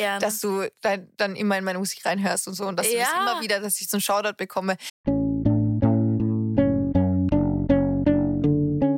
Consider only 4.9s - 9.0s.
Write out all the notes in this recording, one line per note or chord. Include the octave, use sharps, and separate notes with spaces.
A1 C#4
A2 D4
A2 C#4
A2
F#1 C#4
F#2 C#4
F#1 D4
F#1 C#4
F#1 D4
D3
C#4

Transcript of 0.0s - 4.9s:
dass du dann, dann immer in meine Musik reinhörst und so und dass du das Ja. immer wieder, dass ich so einen Shoutout bekomme.